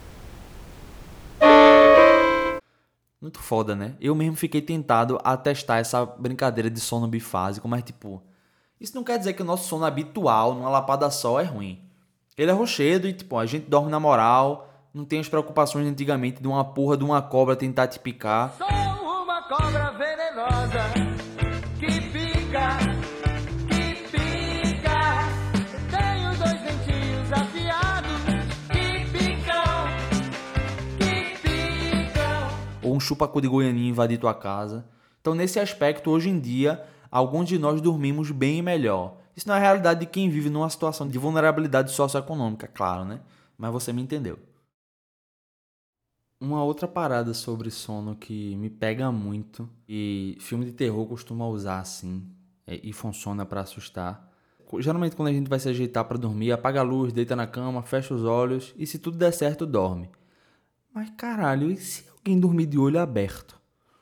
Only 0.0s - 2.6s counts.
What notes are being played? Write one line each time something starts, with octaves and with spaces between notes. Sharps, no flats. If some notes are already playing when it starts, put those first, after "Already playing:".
D4 A4 C#5 D#5
E4 C5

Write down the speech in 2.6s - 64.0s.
Muito foda, né? Eu mesmo fiquei tentado a testar essa brincadeira de sono bifásico, mas tipo, isso não quer dizer que o nosso sono habitual, numa lapada só, é ruim. Ele é rochedo e tipo, a gente dorme na moral, não tem as preocupações antigamente de uma porra de uma cobra tentar te picar. Sou uma cobra venenosa ou um chupacu de goianinha invadir tua casa. Então, nesse aspecto, hoje em dia, alguns de nós dormimos bem melhor. Isso não é a realidade de quem vive numa situação de vulnerabilidade socioeconômica, claro, né? Mas você me entendeu. Uma outra parada sobre sono que me pega muito e filme de terror costuma usar assim é, e funciona pra assustar. Geralmente quando a gente vai se ajeitar pra dormir, apaga a luz, deita na cama, fecha os olhos e se tudo der certo, dorme. Mas caralho, e se alguém dormir de olho aberto?